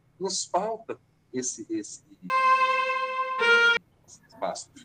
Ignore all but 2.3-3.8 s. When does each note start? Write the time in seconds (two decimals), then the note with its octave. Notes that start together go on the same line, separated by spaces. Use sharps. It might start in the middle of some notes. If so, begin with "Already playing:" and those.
Already playing: C5
3.40 A#4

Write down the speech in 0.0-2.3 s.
nos falta esse, esse,